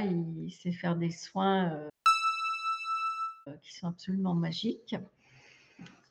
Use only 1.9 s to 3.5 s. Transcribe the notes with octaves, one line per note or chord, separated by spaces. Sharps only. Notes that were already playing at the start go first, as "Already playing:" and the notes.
E6